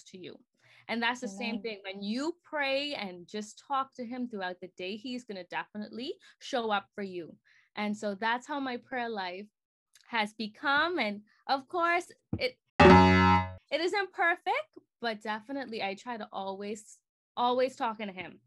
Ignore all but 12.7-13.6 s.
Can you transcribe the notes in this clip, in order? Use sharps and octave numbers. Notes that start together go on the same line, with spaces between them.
E2
F#3
F#2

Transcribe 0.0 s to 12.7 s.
to you and that's the same thing. When you pray and just talk to him throughout the day, he's going to definitely show up for you. And so that's how my prayer life has become. And of course, it